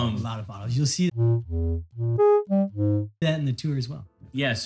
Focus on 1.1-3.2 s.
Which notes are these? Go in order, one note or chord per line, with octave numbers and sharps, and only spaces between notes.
A#2
E2
A#2
G#4
G3
G#2